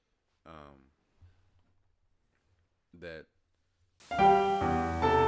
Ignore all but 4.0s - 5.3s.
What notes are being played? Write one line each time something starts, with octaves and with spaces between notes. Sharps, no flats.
F5
G3 G4 G5
E2
C3 A4 A5